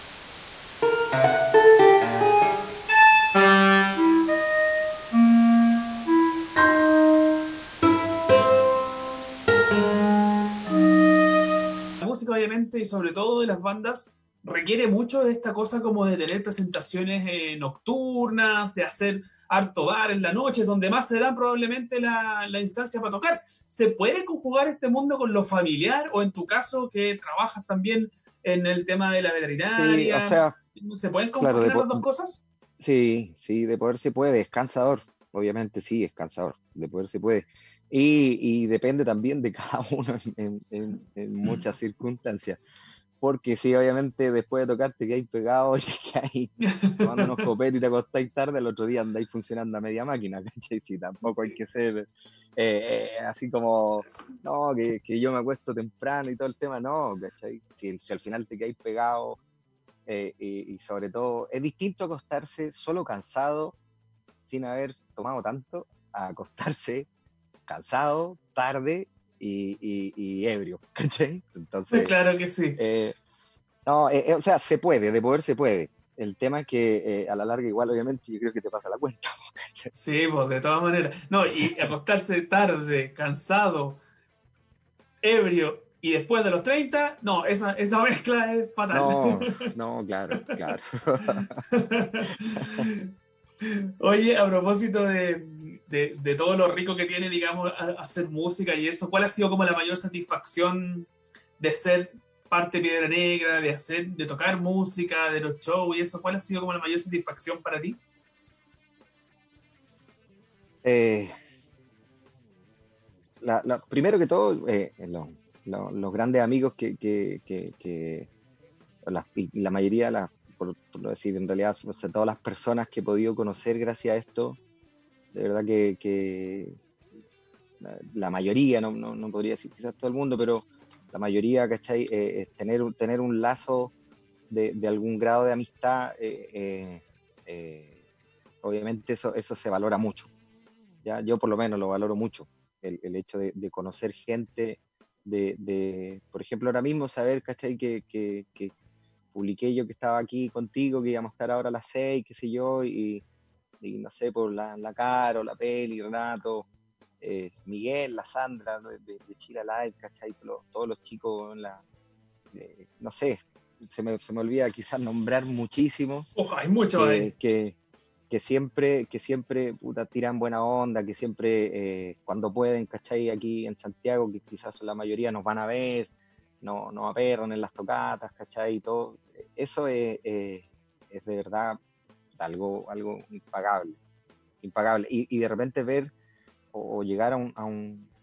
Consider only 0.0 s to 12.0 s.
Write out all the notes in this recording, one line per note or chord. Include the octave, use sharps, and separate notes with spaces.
A#4
C3
F#5
A4
G4
A#2
G#4
G3
A5
G3
E4
D#5
A#3
E4
D#4 C6 G6 A#6
E4
C4
A#4
G#3
F#3 D#4 D#5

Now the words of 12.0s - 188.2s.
música, obviamente, y sobre todo de las bandas, requiere mucho de esta cosa como de tener presentaciones eh, nocturnas, de hacer harto bar en la noche, donde más se da probablemente la, la instancia para tocar. ¿Se puede conjugar este mundo con lo familiar o en tu caso que trabajas también en el tema de la Sí, veterinaria? o sea, ¿Se pueden claro, po- las dos cosas? Sí, sí, de poder se puede, es cansador, obviamente sí, es cansador, de poder se puede. Y, y depende también de cada uno en, en- en muchas circunstancias. Porque sí, obviamente después de tocarte que hay pegado y que hay tomando unos copetes y te acostáis tarde, el otro día andáis funcionando a media máquina, ¿cachai? Sí, tampoco hay que ser eh, eh, así como, no, que, que yo me acuesto temprano y todo el tema, no, ¿cachai? Si, si al final te quedáis pegado eh, y, y sobre todo, es distinto acostarse solo cansado, sin haber tomado tanto, a acostarse cansado, tarde y, y- y ebrio, ¿cachai? Entonces, Claro que sí. eh, no, eh, eh, o sea, se puede, de poder se puede. El tema es que eh, a la larga igual, obviamente, yo creo que te pasa la cuenta. ¿cachai? Sí, pues de todas maneras. No, y acostarse tarde, cansado, ebrio y después de los 30, no, esa, esa mezcla es fatal. No, no, claro, claro. Oye, a propósito de, de- de todo lo rico que tiene, digamos, hacer música y eso, ¿cuál ha sido como la mayor satisfacción de ser parte de Piedra Negra, de hacer, de tocar música, de los shows y eso? ¿Cuál ha sido como la mayor satisfacción para ti? Eh, la- la- primero que todo, eh, lo- lo- los grandes amigos que, que- que- que- y la mayoría, por, por decir en realidad, todas las personas que he podido conocer gracias a esto, de verdad que, la, mayoría, no, no, no podría decir quizás todo el mundo, pero la mayoría, ¿cachai? Eh, es tener, tener un lazo de, de algún grado de amistad, eh, eh, eh, obviamente eso, eso se valora mucho. Ya, yo por lo menos lo valoro mucho, el, el hecho de, de conocer gente, de, de, por ejemplo, ahora mismo saber, ¿cachai? Que, que, que publiqué yo que estaba aquí contigo, que íbamos a estar ahora a las seis, qué sé yo, y, y no sé, por la, la Caro, la Peli, Renato, eh, Miguel, la Sandra de, de, Chile Live, ¿cachai? Todos los, todos los chicos en la, eh, no sé, se me, se me olvida quizás nombrar muchísimos Ojo, hay mucho que, ahí. que, que siempre, que siempre puta, tiran buena onda, que siempre eh, cuando pueden, ¿cachai? Aquí en Santiago, que quizás la mayoría nos van a ver, no, nos aperran en las tocatas, ¿cachai? Y todo. Eso es, es de verdad algo, algo impagable, impagable. Y, y de repente ver o, o llegar a un, a, un,